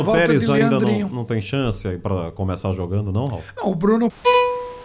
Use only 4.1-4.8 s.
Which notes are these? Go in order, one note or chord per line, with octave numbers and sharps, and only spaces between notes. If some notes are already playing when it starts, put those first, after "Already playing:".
B4